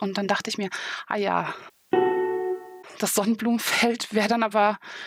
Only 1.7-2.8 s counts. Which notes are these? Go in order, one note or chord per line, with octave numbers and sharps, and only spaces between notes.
F#4 A4